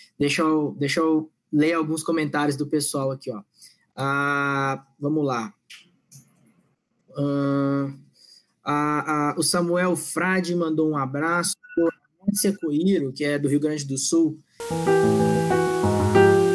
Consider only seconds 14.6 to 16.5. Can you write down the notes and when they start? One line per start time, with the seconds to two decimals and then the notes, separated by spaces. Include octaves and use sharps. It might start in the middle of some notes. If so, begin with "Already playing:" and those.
Already playing: A#4
14.70 E3
14.86 E3 G4
15.03 A2
15.19 E3
15.35 E3
15.50 E3 F#4
15.67 E3
15.83 G#2
15.99 G#2
16.15 F3 G4